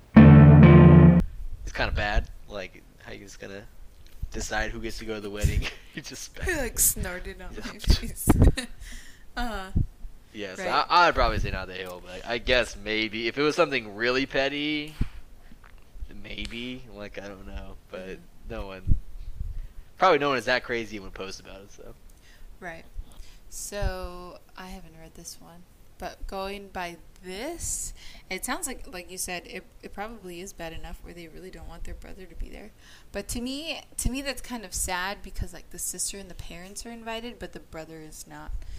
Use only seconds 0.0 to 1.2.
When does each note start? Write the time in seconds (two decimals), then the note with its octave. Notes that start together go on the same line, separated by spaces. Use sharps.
0.16 E2 D3 A3
0.63 F3